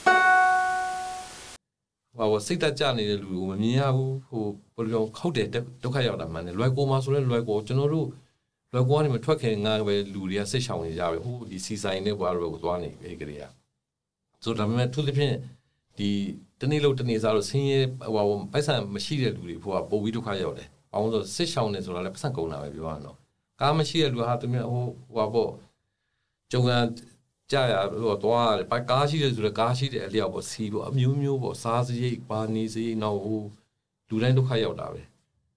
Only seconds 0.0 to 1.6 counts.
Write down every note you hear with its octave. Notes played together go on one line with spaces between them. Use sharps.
F#4 F#5